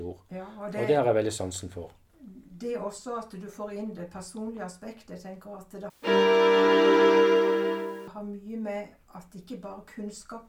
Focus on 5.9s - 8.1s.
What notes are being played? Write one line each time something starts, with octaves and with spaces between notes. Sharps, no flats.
G3 D4 E4 A#4